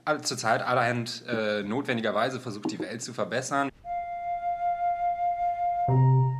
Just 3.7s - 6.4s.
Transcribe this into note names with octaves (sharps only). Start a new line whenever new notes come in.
F5
C3 A#5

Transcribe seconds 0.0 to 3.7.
zurzeit allerhand äh, notwendigerweise versucht, die Welt zu verbessern.